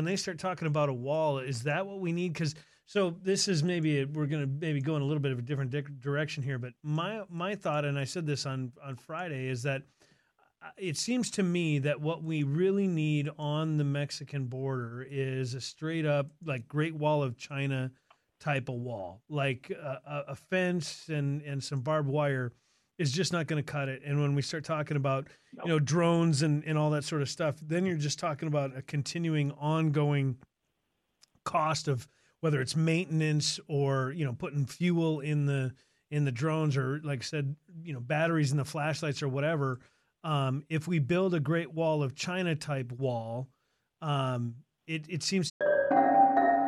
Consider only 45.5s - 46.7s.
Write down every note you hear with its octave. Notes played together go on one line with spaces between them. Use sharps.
D5
C#5
C#4 F#5
F5
C#4
C#4 F5